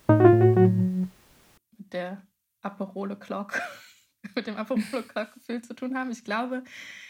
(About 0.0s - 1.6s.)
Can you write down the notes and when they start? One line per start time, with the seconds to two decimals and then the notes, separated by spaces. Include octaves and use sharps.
0.09 A2 D#4
0.20 F#4
0.25 F4
0.33 A2
0.41 F#4
0.56 F#3 F#4